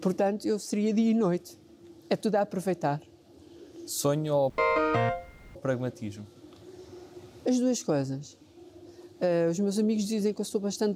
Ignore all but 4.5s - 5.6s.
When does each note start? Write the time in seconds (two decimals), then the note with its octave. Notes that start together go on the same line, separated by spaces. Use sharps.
4.58 A#4 C5 D#5
4.76 D#4 A#4 D#5
4.94 A#2 C5 F5